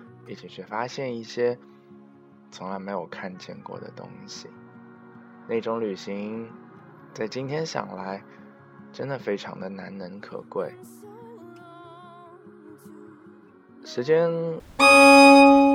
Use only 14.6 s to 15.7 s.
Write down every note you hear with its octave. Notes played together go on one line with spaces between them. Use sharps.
C#4 D#6